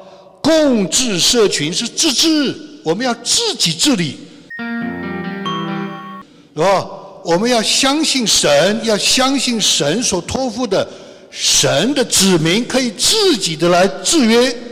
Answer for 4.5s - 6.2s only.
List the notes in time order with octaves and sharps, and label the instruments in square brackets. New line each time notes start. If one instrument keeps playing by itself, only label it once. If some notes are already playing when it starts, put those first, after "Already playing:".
Already playing: [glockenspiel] A#6
[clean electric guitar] A#3
F2
G3
G3
[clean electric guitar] E3 [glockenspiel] C#6
[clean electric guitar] G3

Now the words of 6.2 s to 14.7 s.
是吧？我们要相信神，要相信神所托付的神的子民可以自己的来制约，